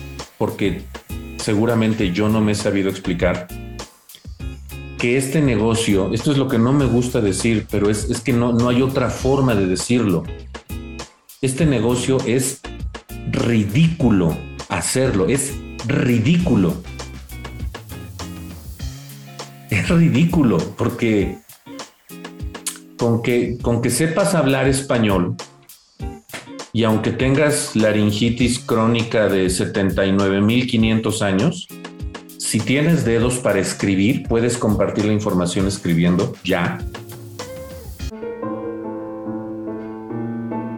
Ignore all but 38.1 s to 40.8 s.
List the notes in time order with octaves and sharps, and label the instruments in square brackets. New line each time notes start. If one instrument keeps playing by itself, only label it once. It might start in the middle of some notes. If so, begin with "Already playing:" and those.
Already playing: [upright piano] A3
A#4
A2 C5
A#4
A3 A4
A2
A3
A#2
A3 A4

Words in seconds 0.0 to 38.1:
porque seguramente yo no me he sabido explicar, que este negocio, esto es lo que no me gusta decir, pero es, es que no, no hay otra forma de decirlo. Este negocio es ridículo hacerlo, es ridículo. Es ridículo porque con que, con que sepas hablar español y aunque tengas laringitis crónica de 79.500 años, si tienes dedos para escribir, puedes compartir la información escribiendo ya.